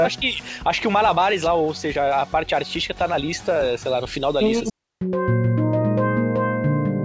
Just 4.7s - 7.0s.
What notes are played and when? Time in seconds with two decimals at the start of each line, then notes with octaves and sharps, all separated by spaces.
5.01 F#3
5.13 C5
5.28 A#2
5.44 A#2
5.58 D#4
5.73 D#5
5.85 G#3
5.97 C5
6.17 A#3
6.36 C5
6.64 D3
6.85 G3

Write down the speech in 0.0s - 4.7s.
acho, que, acho que o Malabares lá, ou seja, a parte artística tá na lista, sei lá, no final da lista.